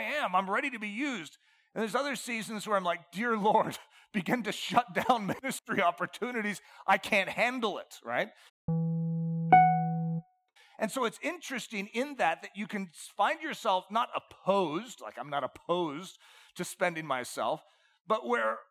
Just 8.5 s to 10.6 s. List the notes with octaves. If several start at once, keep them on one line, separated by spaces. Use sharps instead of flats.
E3
F#5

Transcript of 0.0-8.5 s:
am. I'm ready to be used. And there's other seasons where I'm like, Dear Lord, begin to shut down ministry opportunities. I can't handle it, right?